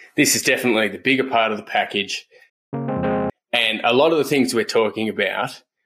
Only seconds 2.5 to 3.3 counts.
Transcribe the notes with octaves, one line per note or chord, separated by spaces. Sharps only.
C#3 A#3
G#3 C4
F2
G#3 C4